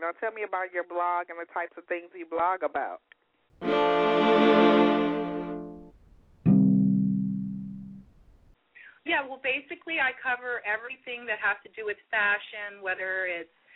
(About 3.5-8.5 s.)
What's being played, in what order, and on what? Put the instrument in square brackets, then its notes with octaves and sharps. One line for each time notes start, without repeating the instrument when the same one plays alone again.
[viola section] F3 A3 D4
[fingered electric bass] C3 D#3 G3 C4